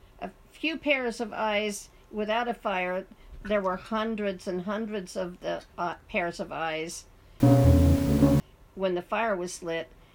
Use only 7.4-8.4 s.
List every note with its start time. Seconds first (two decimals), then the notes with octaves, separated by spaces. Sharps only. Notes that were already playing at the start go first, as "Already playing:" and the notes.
7.42 B2 C#4
7.64 E2
7.85 C#3
8.06 D2
8.22 C#4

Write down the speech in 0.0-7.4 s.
a few pairs of eyes without a fire, there were hundreds and hundreds of the uh, pairs of eyes